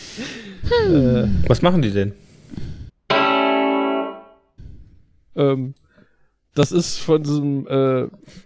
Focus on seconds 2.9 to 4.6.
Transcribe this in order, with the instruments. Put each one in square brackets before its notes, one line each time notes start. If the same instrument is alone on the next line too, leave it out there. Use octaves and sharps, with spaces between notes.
[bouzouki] G3 A3 C#4 E4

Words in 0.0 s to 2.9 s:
Äh, Was machen die denn?